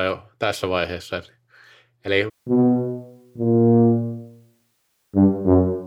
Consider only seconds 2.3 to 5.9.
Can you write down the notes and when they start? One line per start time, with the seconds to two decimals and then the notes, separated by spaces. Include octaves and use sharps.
2.48 B2
3.38 A#2
5.15 G2
5.45 F#2